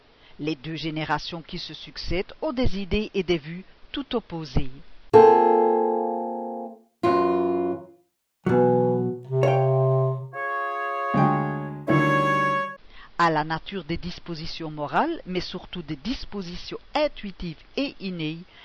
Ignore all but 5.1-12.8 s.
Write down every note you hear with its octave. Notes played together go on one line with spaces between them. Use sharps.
A#3 C4 F4 G#4 A4
F#2 E3 F#3 F4
B2 E3 F#3
C3
C#5 F5 G5
F4 G#4 C#5
D2 G#3 G5
D2 D#3 G3 E4 C#5